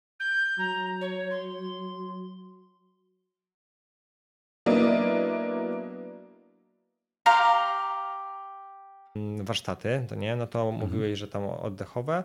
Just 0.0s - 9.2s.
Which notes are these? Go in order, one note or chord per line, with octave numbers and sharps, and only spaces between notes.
G6
F#3 A#5
C#5
C6
F#3 A#3 B3 D4 E4 D#5
G4 F5 A#5 C6